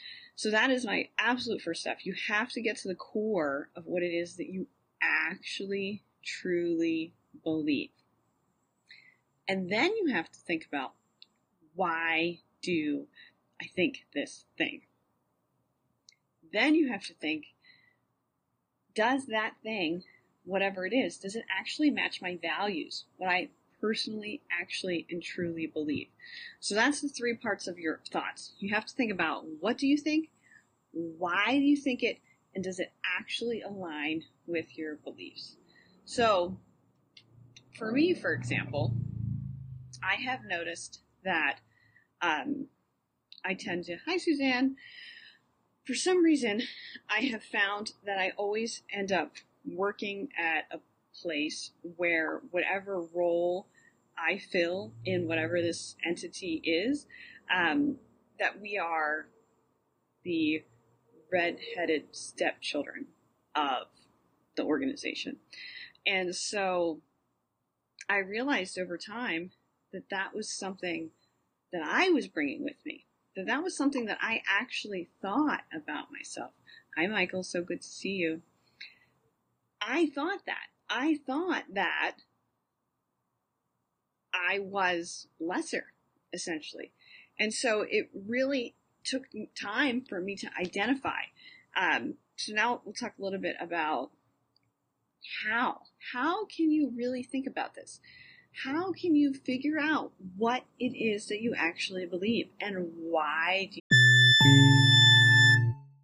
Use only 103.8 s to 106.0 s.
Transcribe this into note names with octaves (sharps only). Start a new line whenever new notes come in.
B2 A6
A#2 C#3 A5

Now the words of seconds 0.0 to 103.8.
So that is my absolute first step. You have to get to the core of what it is that you actually truly believe. And then you have to think about why do I think this thing? Then you have to think, does that thing, whatever it is, does it actually match my values? What I personally, actually, and truly believe. So that's the three parts of your thoughts. You have to think about what do you think? Why do you think it? And does it actually align with your beliefs? So, for me, for example, I have noticed that um, I tend to, hi Suzanne, for some reason, I have found that I always end up working at a place where whatever role I fill in whatever this entity is, um, that we are the red-headed stepchildren of the organization. And so I realized over time that that was something that I was bringing with me that that was something that I actually thought about myself. Hi, Michael. So good to see you. I thought that. I thought that I was lesser, essentially. And so it really took time for me to identify. Um, so now we'll talk a little bit about how. How can you really think about this? how can you figure out what it is that you actually believe and why do